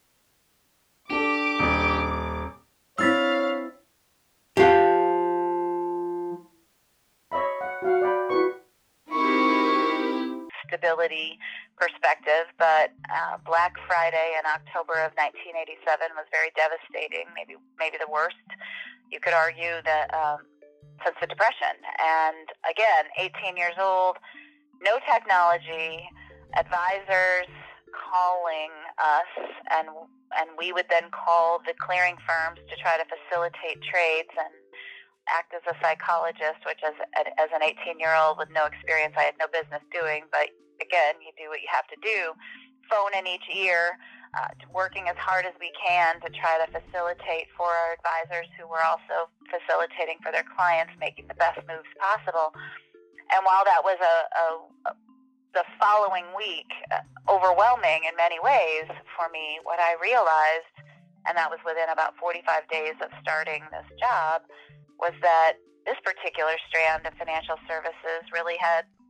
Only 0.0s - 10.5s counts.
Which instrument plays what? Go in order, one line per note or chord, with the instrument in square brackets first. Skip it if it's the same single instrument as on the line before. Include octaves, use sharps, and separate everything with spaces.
[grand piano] D4 A4 [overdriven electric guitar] G4 [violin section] D6
[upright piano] D#1
[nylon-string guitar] C4 D4 E4 [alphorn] C#5 [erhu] F5 [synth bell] E6 A6 B6
[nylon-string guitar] F3 [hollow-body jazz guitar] G4 F5
[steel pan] C#5 D#5 E5 B5
F#5
F#4 F5 F#5
D5 G5 B5
E4 F#4 B4 C#6
[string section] C4 E4 G4 [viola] D#4 [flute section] F#4 A#4 D#5 [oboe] C#6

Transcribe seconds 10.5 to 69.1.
stability perspective, but uh, Black Friday in October of 1987 was very devastating, maybe maybe the worst. You could argue that um, since the Depression. And again, 18 years old, no technology, advisors calling us and and we would then call the clearing firms to try to facilitate trades and act as a psychologist, which as as an 18 year old with no experience, I had no business doing. But again, you do what you have to do. Phone in each ear, uh, working as hard as we can to try to facilitate for our advisors who were also facilitating for their clients, making the best moves possible. And while that was a, a, a the following week uh, overwhelming in many ways for me. What I realized, and that was within about 45 days of starting this job, was that this particular strand of financial services really had